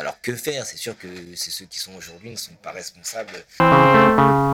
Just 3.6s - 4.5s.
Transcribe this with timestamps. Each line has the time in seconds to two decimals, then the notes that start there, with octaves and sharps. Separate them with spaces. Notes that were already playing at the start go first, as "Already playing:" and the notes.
Already playing: E3 C4
3.72 C#3
3.94 A3
4.18 C#3